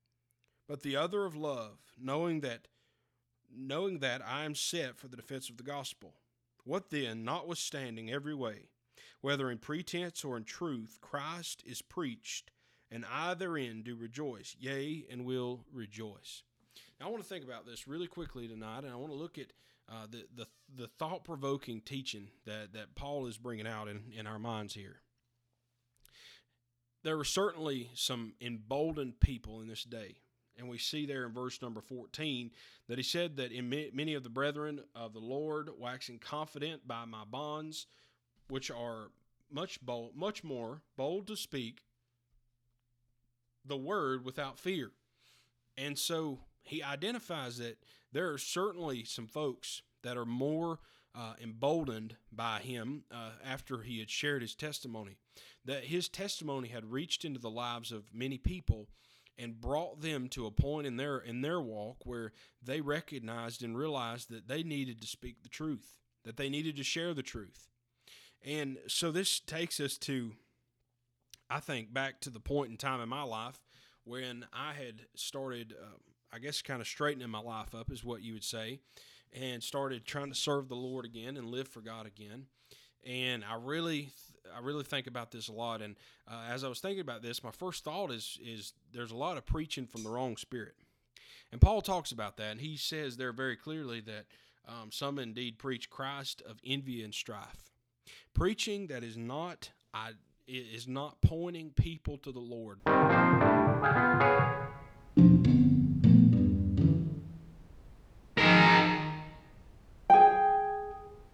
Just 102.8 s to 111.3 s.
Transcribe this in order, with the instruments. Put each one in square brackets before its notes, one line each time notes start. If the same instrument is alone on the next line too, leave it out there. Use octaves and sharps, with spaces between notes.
[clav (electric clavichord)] D#3 G3 C4
F3 A#3 C4 D#4 C5
G3 A3 D4 E4
G#4 F5 G5
B3 F4 F5
G#4 B4 C#5 F5 F#5
[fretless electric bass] E2 B2 F3 D4
G1 F2 D3 B3
A#2 F3 A3 B3
E2 G2
F#2 D3 E3
[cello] D#3 F3 [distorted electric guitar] G#4 A#4
[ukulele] G#4 G5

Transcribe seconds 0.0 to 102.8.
But the other of love, knowing that knowing that I am set for the defense of the gospel. What then, notwithstanding every way, whether in pretense or in truth, Christ is preached, and I therein do rejoice, yea, and will rejoice. Now, I want to think about this really quickly tonight, and I want to look at uh, the, the, the thought provoking teaching that, that Paul is bringing out in, in our minds here. There were certainly some emboldened people in this day. And we see there in verse number 14 that he said that in many of the brethren of the Lord, waxing confident by my bonds, which are much bold, much more bold to speak the word without fear. And so he identifies that there are certainly some folks that are more uh, emboldened by him uh, after he had shared his testimony. That his testimony had reached into the lives of many people and brought them to a point in their in their walk where they recognized and realized that they needed to speak the truth, that they needed to share the truth. And so this takes us to I think back to the point in time in my life when I had started uh, I guess kind of straightening my life up is what you would say, and started trying to serve the Lord again and live for God again. And I really, I really think about this a lot. And uh, as I was thinking about this, my first thought is, is there's a lot of preaching from the wrong spirit. And Paul talks about that, and he says there very clearly that um, some indeed preach Christ of envy and strife, preaching that is not I, is not pointing people to the Lord.